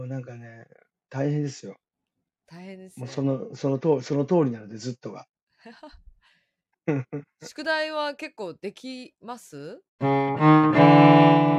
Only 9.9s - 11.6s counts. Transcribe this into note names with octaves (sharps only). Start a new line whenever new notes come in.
C#3
D#3
D3 E3